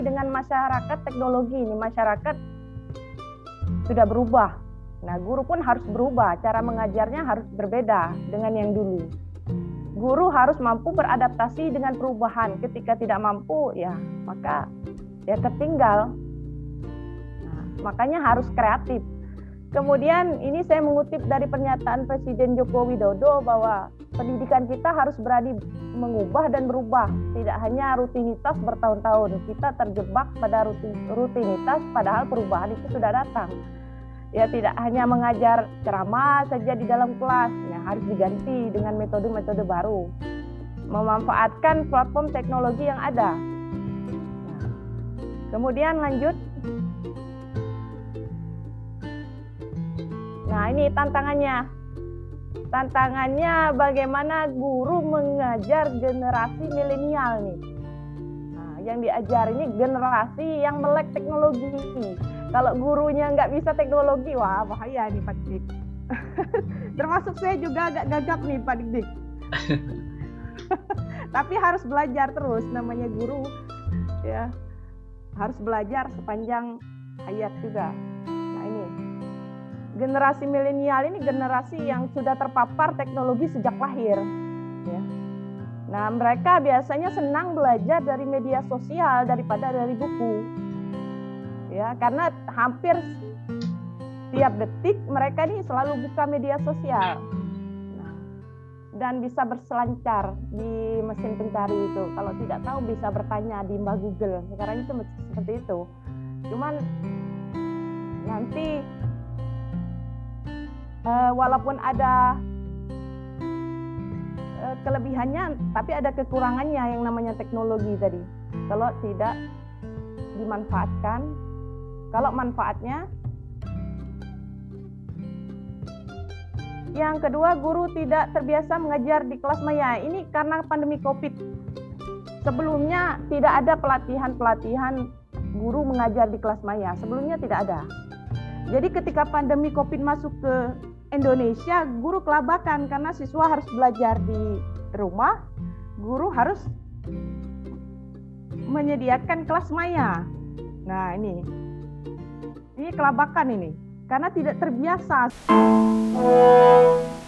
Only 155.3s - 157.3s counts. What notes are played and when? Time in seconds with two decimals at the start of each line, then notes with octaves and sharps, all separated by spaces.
155.49 A3 E4 C6
156.14 E3 B3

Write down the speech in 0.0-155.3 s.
dengan masyarakat teknologi ini. Masyarakat sudah berubah. Nah, guru pun harus berubah. Cara mengajarnya harus berbeda dengan yang dulu. Guru harus mampu beradaptasi dengan perubahan. Ketika tidak mampu, ya maka ya tertinggal. Nah, makanya harus kreatif. Kemudian ini saya mengutip dari pernyataan Presiden Joko Widodo bahwa pendidikan kita harus berani mengubah dan berubah, tidak hanya rutinitas bertahun-tahun. Kita terjebak pada rutinitas padahal perubahan itu sudah datang. Ya tidak hanya mengajar ceramah saja di dalam kelas, ya harus diganti dengan metode-metode baru. Memanfaatkan platform teknologi yang ada. Kemudian lanjut Nah, ini tantangannya. Tantangannya bagaimana guru mengajar generasi milenial nih. Nah, yang diajar ini generasi yang melek teknologi. Kalau gurunya nggak bisa teknologi, wah bahaya nih Pak Dik. Termasuk saya juga agak gagap nih Pak Dik. Tapi harus belajar terus namanya guru ya. Harus belajar sepanjang hayat juga generasi milenial ini generasi yang sudah terpapar teknologi sejak lahir. Ya. Nah, mereka biasanya senang belajar dari media sosial daripada dari buku. Ya, karena hampir tiap detik mereka ini selalu buka media sosial. Nah, dan bisa berselancar di mesin pencari itu. Kalau tidak tahu bisa bertanya di Mbak Google. Sekarang itu seperti itu. Cuman nanti uh, walaupun ada uh, kelebihannya, tapi ada kekurangannya yang namanya teknologi tadi. Kalau tidak dimanfaatkan, kalau manfaatnya Yang kedua, guru tidak terbiasa mengajar di kelas maya. Ini karena pandemi Covid. Sebelumnya tidak ada pelatihan-pelatihan guru mengajar di kelas maya. Sebelumnya tidak ada. Jadi ketika pandemi Covid masuk ke Indonesia guru kelabakan karena siswa harus belajar di rumah, guru harus menyediakan kelas maya. Nah, ini. Ini kelabakan ini. Karena tidak terbiasa